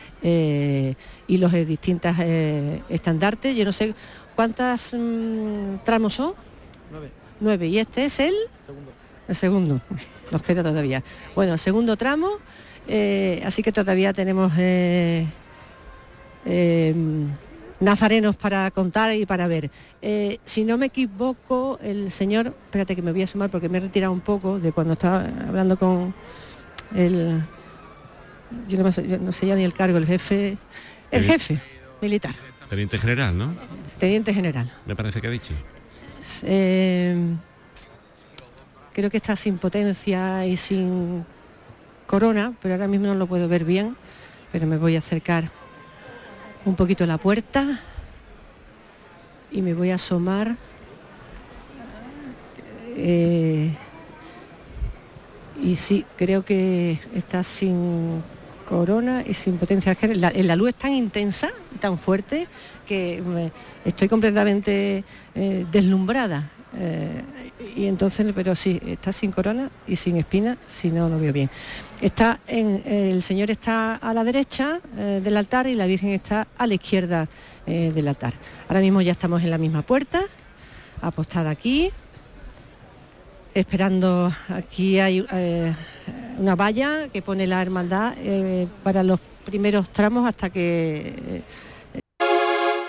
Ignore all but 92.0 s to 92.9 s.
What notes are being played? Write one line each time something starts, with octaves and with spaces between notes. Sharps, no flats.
F4 G#4 C#5 F5 G#5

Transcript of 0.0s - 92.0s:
eh, y los eh, distintas eh, estandartes. Yo no sé cuántas mm, tramos son. Nueve. Y este es el el segundo. Nos queda todavía. Bueno, segundo tramo. así que todavía tenemos nazarenos para contar y para ver. Eh, si no me equivoco, el señor, espérate que me voy a sumar porque me he retirado un poco de cuando estaba hablando con el, yo no, sé, yo no sé ya ni el cargo, el jefe, el El- jefe militar, Teniente general, ¿no? teniente general. Me parece que ha dicho. Eh, creo que está sin potencia y sin corona, pero ahora mismo no lo puedo ver bien, pero me voy a acercar un poquito la puerta y me voy a asomar. Eh, y sí, creo que está sin corona y sin potencia. Es que la, la luz es tan intensa, tan fuerte, que estoy completamente eh, deslumbrada. Eh, y entonces, pero sí, está sin corona y sin espina, si no lo veo bien. Está en, el Señor está a la derecha eh, del altar y la Virgen está a la izquierda eh, del altar. Ahora mismo ya estamos en la misma puerta, apostada aquí, esperando, aquí hay una valla que pone la hermandad para los primeros tramos hasta que